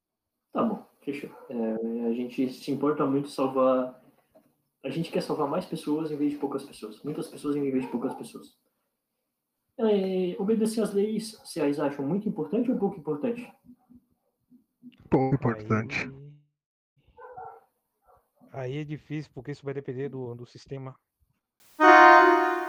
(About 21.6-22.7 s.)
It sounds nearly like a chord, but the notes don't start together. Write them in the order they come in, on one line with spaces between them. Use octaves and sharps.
D#4 F#4 F4